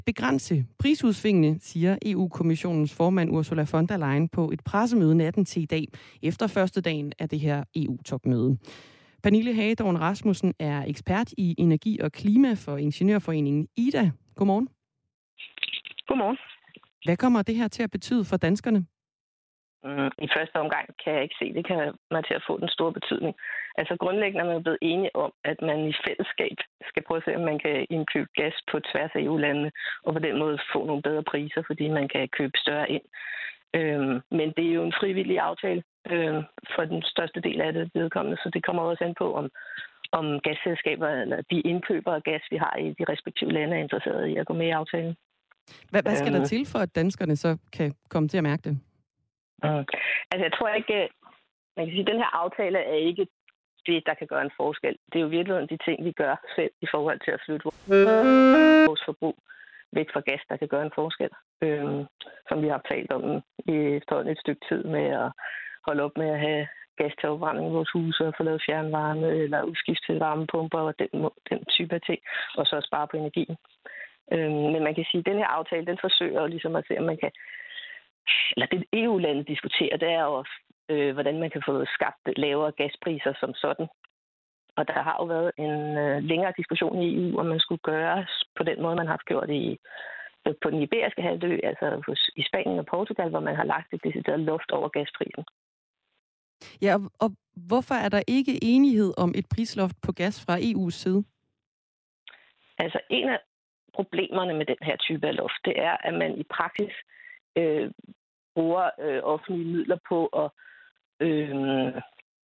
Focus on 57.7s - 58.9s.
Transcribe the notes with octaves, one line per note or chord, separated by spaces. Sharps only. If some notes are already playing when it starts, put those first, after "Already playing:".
G3
A3
C4
D#4